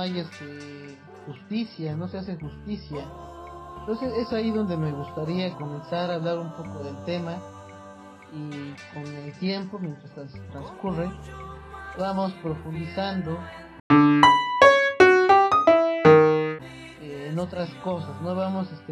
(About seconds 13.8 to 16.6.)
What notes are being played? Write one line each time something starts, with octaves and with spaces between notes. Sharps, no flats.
D3
B5
C#5
F#4
G4
D#6
E4
D#3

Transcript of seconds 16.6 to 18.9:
eh, en otras cosas, no vamos este,